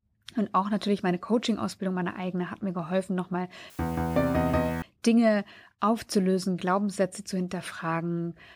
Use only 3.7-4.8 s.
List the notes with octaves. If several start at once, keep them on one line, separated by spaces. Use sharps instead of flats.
E2
E2
C3 D5
E2 D#5
E2 D#5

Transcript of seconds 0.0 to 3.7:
Und auch natürlich meine Coaching-Ausbildung, meine eigene, hat mir geholfen, nochmal